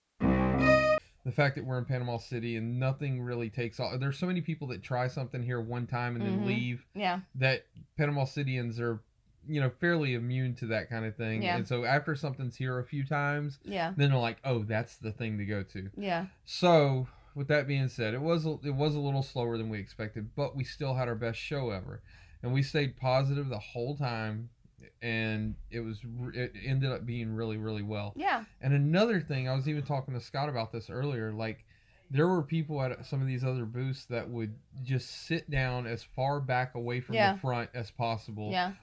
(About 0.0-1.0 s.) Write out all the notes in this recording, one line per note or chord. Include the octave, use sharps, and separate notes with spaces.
C2
D#5